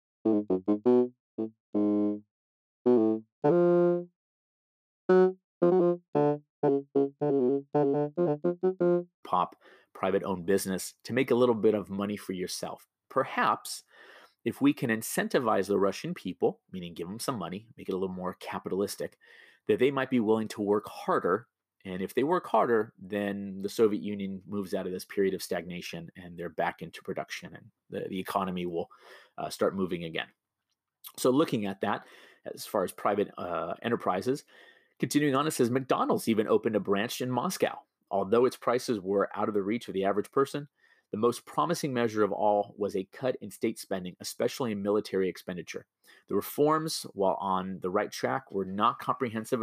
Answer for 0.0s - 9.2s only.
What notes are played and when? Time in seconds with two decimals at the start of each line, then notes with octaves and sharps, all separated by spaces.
0.25 A2
0.33 G#2
0.50 F#2
0.67 G#2
0.85 B2
1.38 A2
1.74 G#2
2.86 B2
2.97 A2
3.44 D3
3.50 F3
5.09 F#3
5.62 F3
5.71 F#3
5.80 F3
6.15 D3
6.63 D3
6.68 C#3
6.95 C#3
7.21 D3
7.30 C#3
7.40 B2
7.49 C#3
7.74 D3
7.84 C#3
7.94 D3
8.18 F3
8.27 D3
8.44 F3
8.63 F#3
8.80 F3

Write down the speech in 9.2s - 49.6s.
pop private owned business to make a little bit of money for yourself. Perhaps if we can incentivize the Russian people, meaning give them some money, make it a little more capitalistic, that they might be willing to work harder. And if they work harder, then the Soviet Union moves out of this period of stagnation and they're back into production and the, the economy will uh, start moving again. So, looking at that as far as private uh, enterprises, Continuing on, it says McDonald's even opened a branch in Moscow. Although its prices were out of the reach of the average person, the most promising measure of all was a cut in state spending, especially in military expenditure. The reforms, while on the right track, were not comprehensive